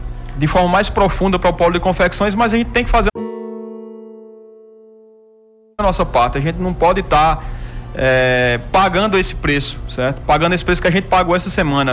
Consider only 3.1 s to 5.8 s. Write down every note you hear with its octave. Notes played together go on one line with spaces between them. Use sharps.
A3 F#4 A#4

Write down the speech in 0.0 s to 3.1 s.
de forma mais profunda para o polo de confecções, mas a gente tem que fazer